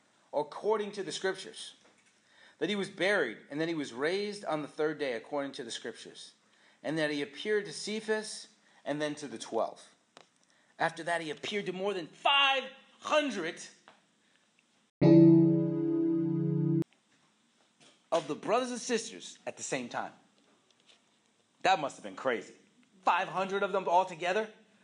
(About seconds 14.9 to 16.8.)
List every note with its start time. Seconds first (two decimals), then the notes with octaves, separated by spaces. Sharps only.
15.02 D3 F3 D4 E4 G#4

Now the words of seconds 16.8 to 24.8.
of the brothers and sisters at the same time. That must have been crazy. 500 of them all together.